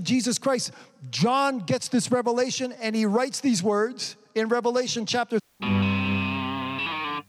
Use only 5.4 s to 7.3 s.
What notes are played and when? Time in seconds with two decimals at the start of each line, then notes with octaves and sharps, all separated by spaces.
5.63 G2 B2
5.82 C3
6.78 C#3
6.86 E3
6.92 D#3
7.04 D3